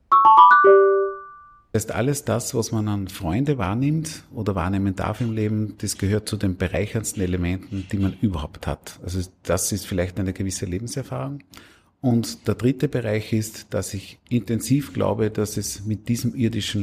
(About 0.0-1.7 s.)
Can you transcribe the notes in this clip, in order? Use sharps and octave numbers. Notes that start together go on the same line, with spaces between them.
C#6 E6
A5 C#6
B5 D6
D6 F#6
G4 D5